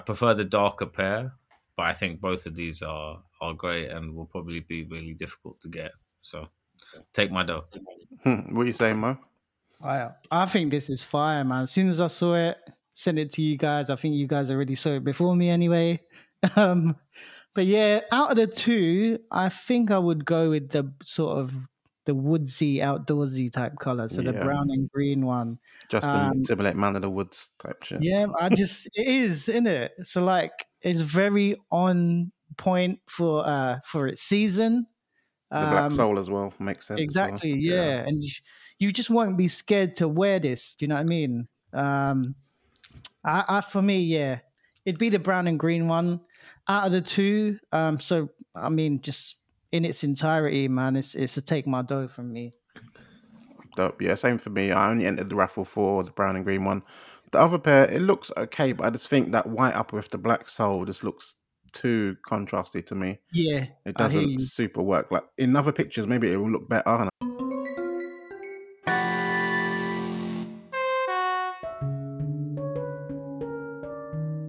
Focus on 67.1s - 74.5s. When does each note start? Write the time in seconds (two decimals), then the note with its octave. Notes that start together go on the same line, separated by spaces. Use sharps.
67.21 B3
67.39 C4
67.51 C#5
67.65 B6
67.77 F4
68.00 B6
68.31 G4
68.43 C#7
68.87 F3 A3 F#4 G4 B5 A6
70.73 C5
71.08 F#4
71.63 E5
71.81 C#3
72.20 D3
72.57 C#5
72.76 B4
73.10 C#4
73.41 A#4
73.83 D5
74.13 D#3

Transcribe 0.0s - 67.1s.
prefer the darker pair, but I think both of these are are great and will probably be really difficult to get. So take my dough. Hmm, what are you saying, Mo? I I think this is fire, man. As soon as I saw it, sent it to you guys. I think you guys already saw it before me anyway. Um, but yeah, out of the two, I think I would go with the sort of the woodsy, outdoorsy type color. So the brown and green one. Just Um, to simulate Man of the Woods type shit. Yeah, I just it is, isn't it? So like it's very on point for uh for its season. The Black Um, Soul as well makes sense. as well. Exactly, yeah. And you, you just won't be scared to wear this. Do you know what I mean? Um, I, I, for me, yeah, it'd be the brown and green one out of the two. Um, so I mean, just in its entirety, man, it's it's a take my dough from me. Dope. Yeah, same for me. I only entered the raffle for the brown and green one. The other pair, it looks okay, but I just think that white upper with the black sole just looks too contrasty to me. Yeah, It doesn't super work. Like in other pictures, maybe it will look better and